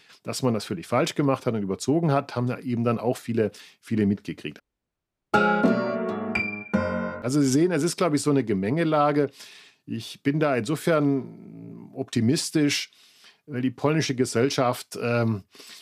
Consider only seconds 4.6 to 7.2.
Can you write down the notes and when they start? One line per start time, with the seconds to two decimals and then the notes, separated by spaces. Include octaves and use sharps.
5.34 F3 G#3 C#4 G#5 E6 F6
5.63 G2 B2 F#3 A3 A#3 D5
6.09 G#2
6.35 D7
6.74 F#1 C5